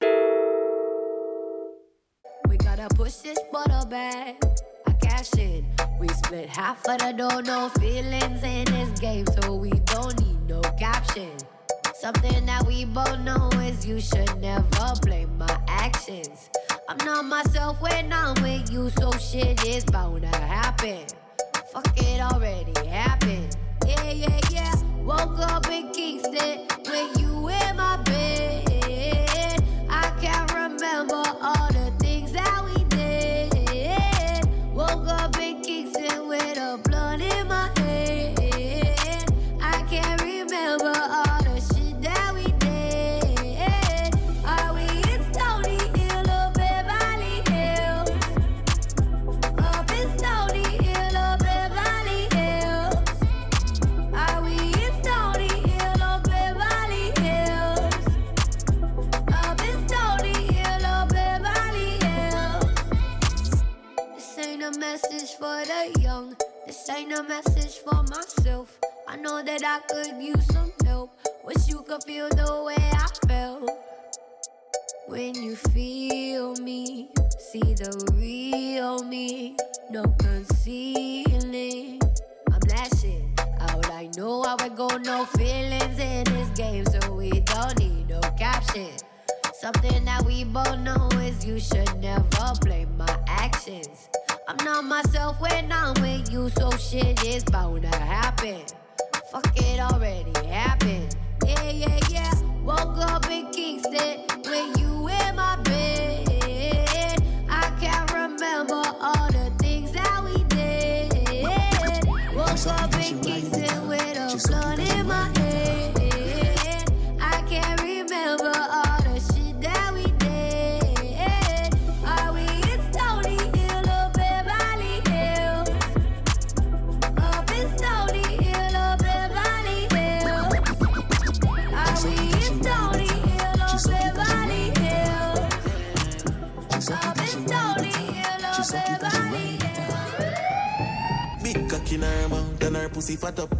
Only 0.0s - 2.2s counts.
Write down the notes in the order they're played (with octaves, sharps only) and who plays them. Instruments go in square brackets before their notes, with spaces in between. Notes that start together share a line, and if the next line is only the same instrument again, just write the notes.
[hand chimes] E4 G4 A4 A#4 E5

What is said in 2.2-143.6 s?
We gotta push this bottle back. I cash in. We split half of the dough, no feelings in this game, so we don't need no caption. Something that we both know is you should never blame my actions. I'm not myself when I'm with you, so shit is bound to happen. Fuck it already happened. Yeah, yeah, yeah. Woke up in Kingston with you in my bed. Ain't a message for myself. I know that I could use some help. Wish you could feel the way I felt. When you feel me, see the real me, no concealing. I'm lashing out, I know I would go no feelings in this game, so we don't need no caption. Something that we both know is you should never blame my actions. I'm not myself when I'm with you, so shit is bound to happen. Fuck it already happened. Yeah, yeah, yeah. Woke up in Kingston with you in my bed. I can't remember all the things that we did. Woke up in Kingston with a blunt in my head. Pussy fat up.